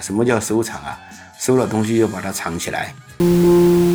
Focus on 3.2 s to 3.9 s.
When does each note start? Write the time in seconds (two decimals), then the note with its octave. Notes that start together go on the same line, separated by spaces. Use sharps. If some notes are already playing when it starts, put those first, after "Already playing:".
Already playing: F3 F4
3.43 F4